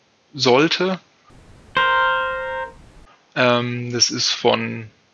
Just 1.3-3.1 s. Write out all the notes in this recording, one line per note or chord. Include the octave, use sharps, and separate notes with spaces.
A#4 C5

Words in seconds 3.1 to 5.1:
Ähm, das ist von